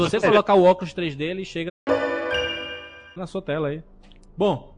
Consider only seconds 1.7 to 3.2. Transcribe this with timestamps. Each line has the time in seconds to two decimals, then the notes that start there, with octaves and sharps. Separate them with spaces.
1.87 C#4 E4 B4 D5
2.31 G6 D7 F7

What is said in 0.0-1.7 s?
você colocar o óculos 3D, ele chega